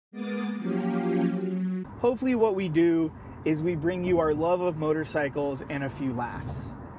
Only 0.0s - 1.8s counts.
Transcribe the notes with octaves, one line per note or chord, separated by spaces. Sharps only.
G#3 A#3 B3 D6 D#6 A6
F3 F#3 A#3 C#4 F4 G4
F#3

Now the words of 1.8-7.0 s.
hopefully, what we do is we bring you our love of motorcycles and a few laughs.